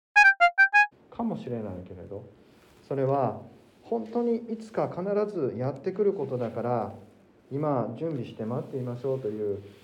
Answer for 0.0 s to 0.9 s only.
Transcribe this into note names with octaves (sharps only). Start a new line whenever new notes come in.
G#5
G5
F5
G5
G#5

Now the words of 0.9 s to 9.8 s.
かもしれないけれどそれは本当にいつか必ずやってくることだから今準備して待っていましょうという